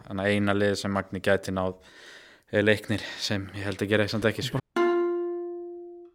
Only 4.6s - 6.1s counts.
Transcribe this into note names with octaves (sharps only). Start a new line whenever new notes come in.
F4